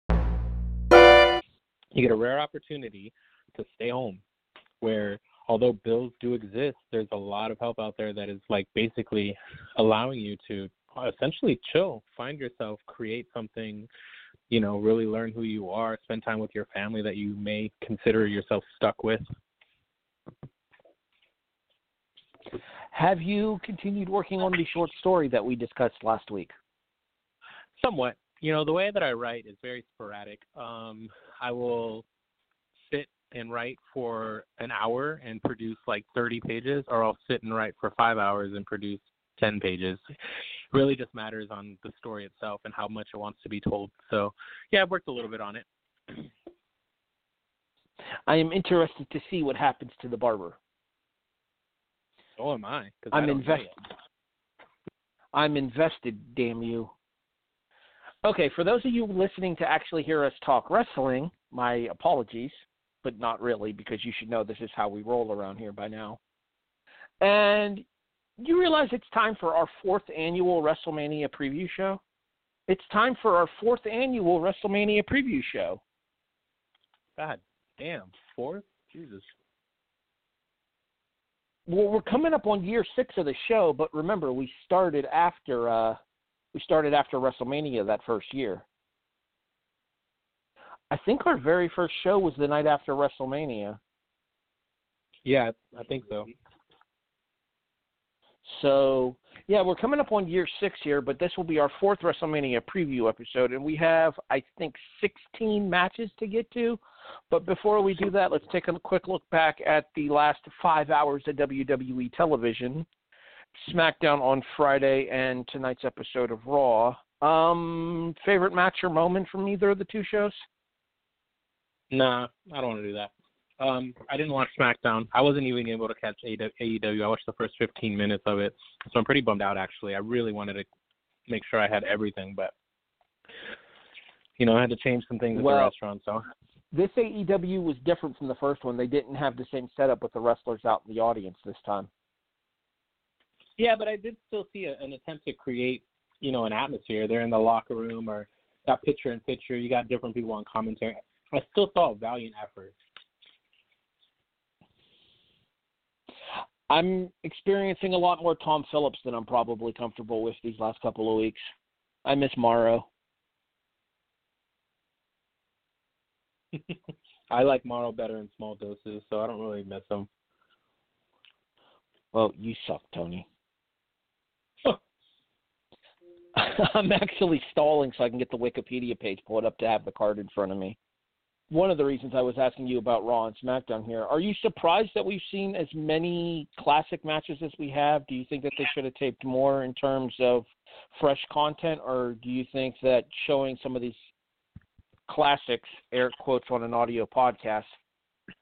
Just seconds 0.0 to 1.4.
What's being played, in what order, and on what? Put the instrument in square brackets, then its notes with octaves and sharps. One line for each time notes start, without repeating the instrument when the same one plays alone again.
[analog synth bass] A#1
[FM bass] F4 [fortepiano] B4 F5 F#5 [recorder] D5